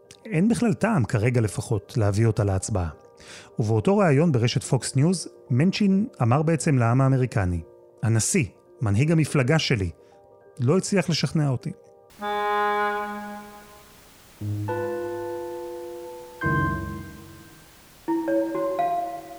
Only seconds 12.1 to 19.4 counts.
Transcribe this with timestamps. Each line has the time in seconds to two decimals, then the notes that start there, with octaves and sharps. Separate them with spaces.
12.21 G#3
14.41 G#2
14.68 F4 B4 A5
16.41 C#2 F#2 D#3 E4 C6 G6
18.08 E4
18.28 C#5
18.55 F#4
18.79 F5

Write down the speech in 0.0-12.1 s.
אין בכלל טעם, כרגע לפחות, להביא אותה להצבעה. ובאותו ראיון ברשת פוקס ניוז, מנצ'ין אמר בעצם לעם האמריקני, הנשיא, מנהיג המפלגה שלי, לא הצליח לשכנע אותי.